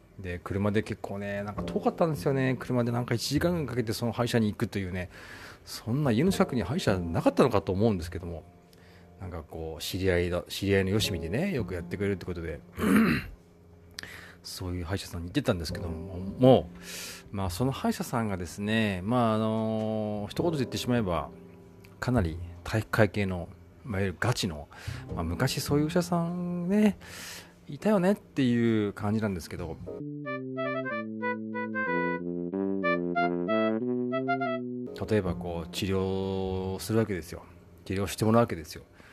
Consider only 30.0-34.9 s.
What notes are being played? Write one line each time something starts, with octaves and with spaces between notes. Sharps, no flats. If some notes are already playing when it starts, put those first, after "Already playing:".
Already playing: D3
C3 D5
E5
D5
E5
C5
A2 D5
B4
B4
C5
F2 B4
F2
G2
F2 D5
F2 F5
A2 E5
B2
C3 E5
F5
F5
B2 E5